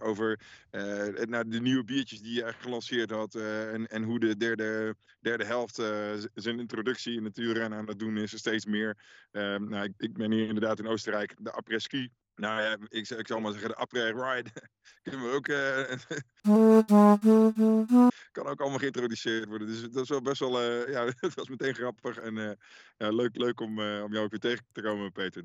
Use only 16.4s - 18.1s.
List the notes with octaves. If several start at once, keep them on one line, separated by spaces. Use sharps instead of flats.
G#3
A3
G#3
A3
A3
B3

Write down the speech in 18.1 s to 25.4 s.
kan ook allemaal geïntroduceerd worden. Dus dat is wel best wel, uh, ja, dat was meteen grappig en uh, ja, leuk, leuk om, om jou ook weer tegen te komen, Peter.